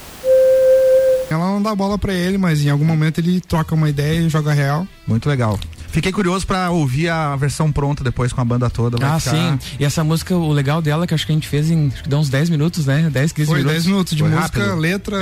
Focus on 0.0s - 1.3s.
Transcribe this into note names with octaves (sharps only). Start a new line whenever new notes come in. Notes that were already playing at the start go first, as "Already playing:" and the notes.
C5